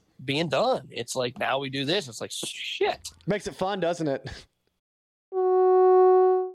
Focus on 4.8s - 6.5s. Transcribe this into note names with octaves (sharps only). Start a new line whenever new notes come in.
F#4